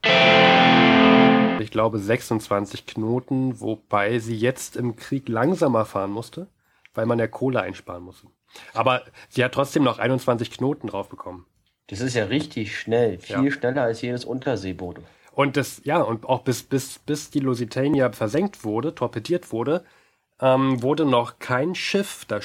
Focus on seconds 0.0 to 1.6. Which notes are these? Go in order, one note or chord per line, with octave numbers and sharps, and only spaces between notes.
A3 C4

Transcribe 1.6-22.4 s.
ich glaube, 26 Knoten, wobei sie jetzt im Krieg langsamer fahren musste weil man ja Kohle einsparen muss. Aber sie hat trotzdem noch 21 Knoten drauf bekommen. Das ist ja richtig schnell, viel ja. schneller als jedes Unterseeboot. Und das, ja, und auch bis, bis, bis die Lusitania versenkt wurde, torpediert wurde, ähm, wurde noch kein Schiff, das